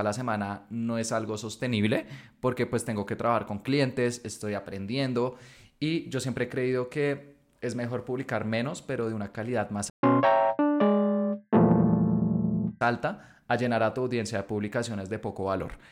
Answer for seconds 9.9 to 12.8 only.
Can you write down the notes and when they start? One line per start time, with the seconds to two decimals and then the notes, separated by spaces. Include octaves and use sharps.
10.03 B2 C#4 C6
10.23 C#5 E5 G5 A#5
10.59 D4
10.80 G#3 D5
11.53 E2 A#2 E3 F3 G3 A3